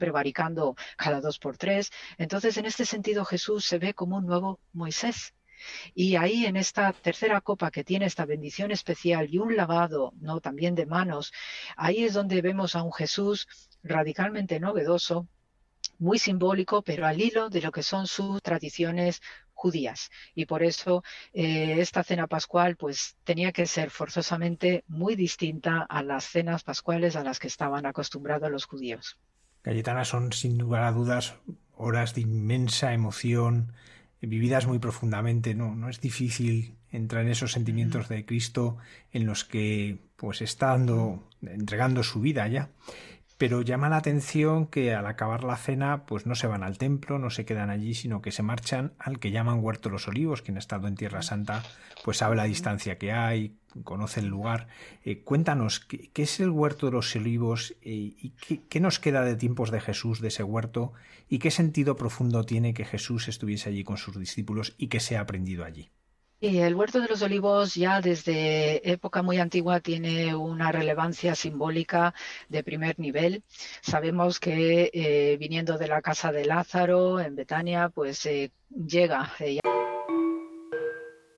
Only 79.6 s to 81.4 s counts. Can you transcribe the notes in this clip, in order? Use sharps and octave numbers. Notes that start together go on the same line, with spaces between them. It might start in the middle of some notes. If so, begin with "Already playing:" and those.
F#4 A#4 D5 A5 B5
E4
A#4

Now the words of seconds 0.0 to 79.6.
prevaricando cada dos por tres. Entonces, en este sentido, Jesús se ve como un nuevo Moisés. Y ahí en esta tercera copa que tiene esta bendición especial y un lavado, no también de manos, ahí es donde vemos a un Jesús radicalmente novedoso, muy simbólico, pero al hilo de lo que son sus tradiciones judías. Y por eso eh, esta cena pascual pues tenía que ser forzosamente muy distinta a las cenas pascuales a las que estaban acostumbrados los judíos. Cayetana, son sin lugar a dudas horas de inmensa emoción, vividas muy profundamente. No, no es difícil entrar en esos sentimientos de Cristo en los que pues está dando, entregando su vida ya. Pero llama la atención que al acabar la cena, pues no se van al templo, no se quedan allí, sino que se marchan al que llaman Huerto los Olivos, quien ha estado en Tierra Santa, pues sabe la distancia que hay, conoce el lugar. Eh, cuéntanos, ¿qué, es el Huerto de los Olivos eh, y qué, qué nos queda de tiempos de Jesús, de ese huerto, y qué sentido profundo tiene que Jesús estuviese allí con sus discípulos y que se ha aprendido allí? Y el Huerto de los Olivos ya desde época muy antigua tiene una relevancia simbólica de primer nivel. Sabemos que eh, viniendo de la casa de Lázaro en Betania, pues eh, llega y